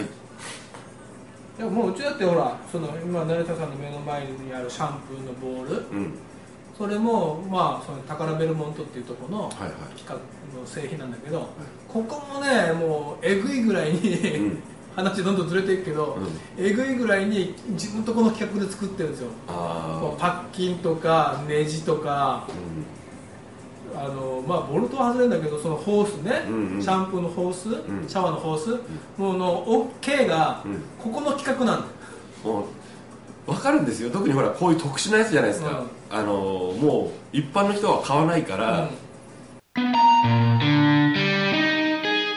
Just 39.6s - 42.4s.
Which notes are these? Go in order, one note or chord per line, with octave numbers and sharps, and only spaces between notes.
B3
A#5
A#2
D3
G3
D#4
G#4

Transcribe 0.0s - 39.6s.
いやもううちだってほらその今成田さんの目の前にあるシャンプーのボール。うんそれもまあその宝ベルモントっていうところのはいはい。企画の製品なんだけど、ここもねもうえぐいぐらいに、うん。話どんどんずれていくけど、うん。えぐいぐらいに自分とこの企画で作ってるんですよ。パッキンとかネジとかあうん。あの、まあ、ボルトは外れるんだけどそのホースね、うんうん。シャンプーのホース、ん。シャワーのホース、もうの OK が、うん。ここの企画なんだよ分かるんですよ。特にほらこういう特殊なやつじゃないですか、あのもう一般の人は買わないから、